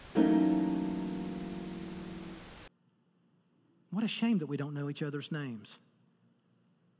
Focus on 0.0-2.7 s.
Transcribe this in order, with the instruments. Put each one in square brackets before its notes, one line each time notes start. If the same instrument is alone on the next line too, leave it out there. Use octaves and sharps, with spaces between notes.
[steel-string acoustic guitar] E3 F#3 A3 A#3 C#4 D#4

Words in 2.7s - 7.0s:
What a shame that we don't know each other's names.